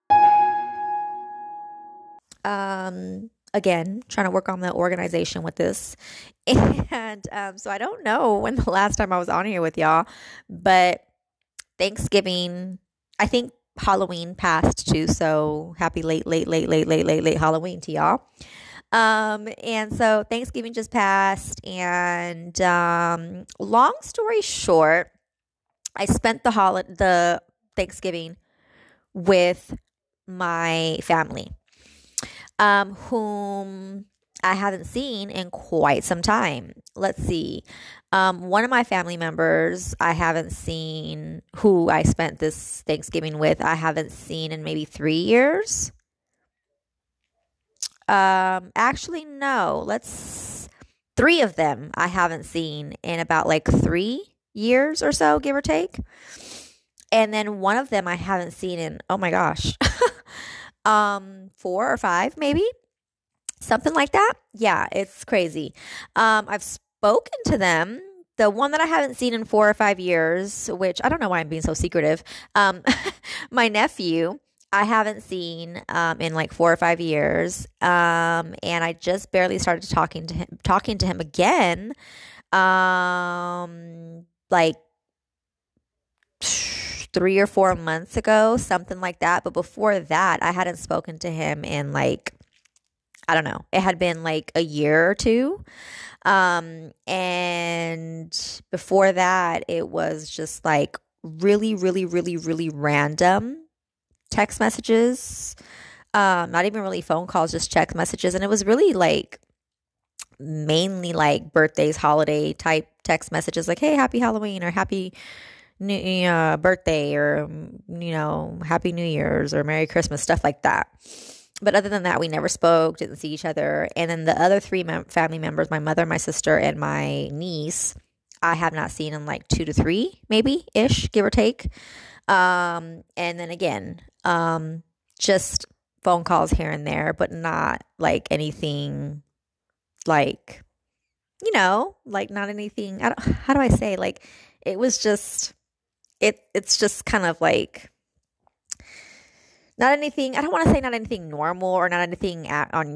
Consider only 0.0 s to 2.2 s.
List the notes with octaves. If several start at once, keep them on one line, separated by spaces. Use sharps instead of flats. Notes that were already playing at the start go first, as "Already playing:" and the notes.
G#5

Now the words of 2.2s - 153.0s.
Um, again, trying to work on the organization with this. And um, so I don't know when the last time I was on here with y'all, but Thanksgiving, I think Halloween passed too. So happy late, late, late, late, late, late, late Halloween to y'all. Um, and so Thanksgiving just passed, and um, long story short, I spent the holiday, the Thanksgiving with my family, um, whom I haven't seen in quite some time. Let's see. Um, one of my family members I haven't seen, who I spent this Thanksgiving with, I haven't seen in maybe three years. Um, actually, no. Let's three of them I haven't seen in about like three years or so, give or take. And then one of them I haven't seen in oh my gosh, um, four or five maybe something like that. Yeah, it's crazy. Um, I've spoken to them. The one that I haven't seen in four or five years, which I don't know why I'm being so secretive. Um, my nephew, I haven't seen um, in like four or five years, um, and I just barely started talking to him, talking to him again, um, like three or four months ago, something like that. But before that, I hadn't spoken to him in like I don't know, it had been like a year or two. Um, and before that, it was just like really, really, really, really random text messages. Um, not even really phone calls, just text messages. And it was really like mainly like birthdays, holiday type text messages like, hey, happy Halloween or happy new uh, birthday or, you know, happy New Year's or Merry Christmas, stuff like that. But other than that, we never spoke, didn't see each other. And then the other three mem- family members, my mother, my sister, and my niece, I have not seen in like two to three, maybe ish, give or take. Um, and then again, um, just phone calls here and there, but not like anything like, you know, like not anything. I don't, how do I say? Like, it was just, it, it's just kind of like, not anything i don't want to say not anything normal or not anything at, on